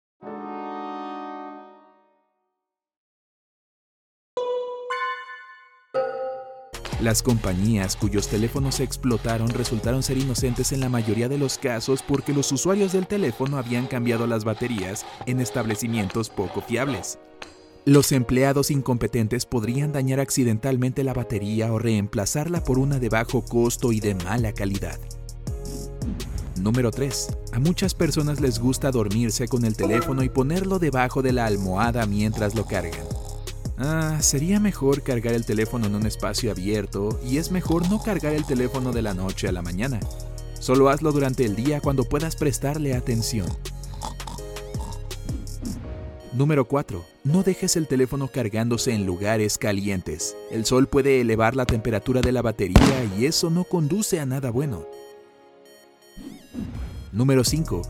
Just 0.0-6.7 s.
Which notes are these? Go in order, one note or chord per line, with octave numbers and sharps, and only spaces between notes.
G#3 D4 D#4 F#4 A4
B4
C6 F#6 A6 C#7
A#4 C5 G5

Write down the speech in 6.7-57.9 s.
Las compañías cuyos teléfonos explotaron resultaron ser inocentes en la mayoría de los casos porque los usuarios del teléfono habían cambiado las baterías en establecimientos poco fiables. Los empleados incompetentes podrían dañar accidentalmente la batería o reemplazarla por una de bajo costo y de mala calidad. Número 3. A muchas personas les gusta dormirse con el teléfono y ponerlo debajo de la almohada mientras lo cargan. Ah, sería mejor cargar el teléfono en un espacio abierto y es mejor no cargar el teléfono de la noche a la mañana. Solo hazlo durante el día cuando puedas prestarle atención. Número 4. No dejes el teléfono cargándose en lugares calientes. El sol puede elevar la temperatura de la batería y eso no conduce a nada bueno. Número 5.